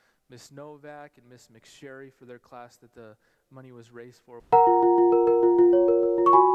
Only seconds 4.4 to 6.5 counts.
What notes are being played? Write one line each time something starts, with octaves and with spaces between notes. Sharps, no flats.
A#4 F#5 A#5
F4
F4
F4
A#4
A#4
F4
F4
C#5
A#4
A#4
F4
C#6
F#4 G#5 B5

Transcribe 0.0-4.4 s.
Miss Novak and Miss McSherry for their class that the money was raised for.